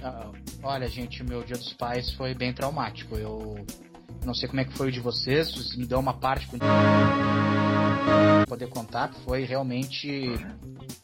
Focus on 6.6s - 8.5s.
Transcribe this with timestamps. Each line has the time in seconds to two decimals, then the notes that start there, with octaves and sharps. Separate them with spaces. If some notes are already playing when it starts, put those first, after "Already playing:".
Already playing: G#2 D#3 C#4
7.20 G#2 D#3
8.07 G#2 D#3 D#4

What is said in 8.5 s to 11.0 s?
poder contar, foi realmente